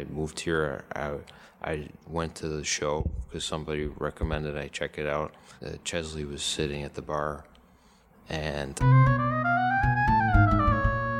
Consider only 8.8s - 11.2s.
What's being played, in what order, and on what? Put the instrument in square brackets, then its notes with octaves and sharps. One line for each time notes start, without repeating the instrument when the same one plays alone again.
[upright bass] C3 [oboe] B4
[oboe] C5
[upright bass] B2 [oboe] C#5
[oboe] D5
D#5
F5
F#5
G5
[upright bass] B2 [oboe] G#5
[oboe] G#5
[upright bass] A2 [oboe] A5
[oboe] G5
F#5
[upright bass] G#2 [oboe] F5
[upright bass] G#2 [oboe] E5
[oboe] D5
[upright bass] A2
[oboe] C#5
[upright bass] A#2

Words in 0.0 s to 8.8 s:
moved here, I I went to the show because somebody recommended I check it out. Uh, Chesley was sitting at the bar, and